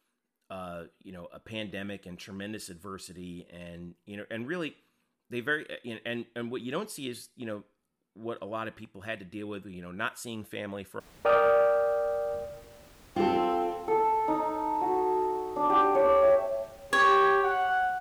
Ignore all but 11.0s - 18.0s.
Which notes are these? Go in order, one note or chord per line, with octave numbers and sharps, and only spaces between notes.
A#4 D5 G5 D#6 F6
C4 F4 A4
A4
D#4
F#4
D4
G4
C#5
E5
G4 C#5
F#5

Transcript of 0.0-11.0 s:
uh, you know a pandemic and tremendous adversity, and you know, and really they very and and what you don't see is you know what a lot of people had to deal with, you know, not seeing family for